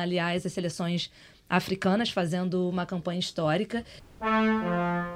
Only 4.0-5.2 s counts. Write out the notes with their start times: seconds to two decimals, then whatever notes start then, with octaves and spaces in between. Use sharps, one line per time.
4.22 A3
4.61 F3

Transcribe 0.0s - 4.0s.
Aliás, as seleções africanas fazendo uma campanha histórica.